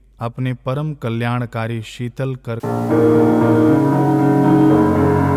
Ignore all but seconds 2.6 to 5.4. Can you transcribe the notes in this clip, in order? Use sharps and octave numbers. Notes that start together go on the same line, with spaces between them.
A#1
A#2 A#3 D#4
A#1
A#2 A#3 D#4
C#3
F#3 D#4
C#3
F#3 D#4
F#1
F#2 C#3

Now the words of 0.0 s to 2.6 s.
अपने परम कल्याणकारी शीतल कर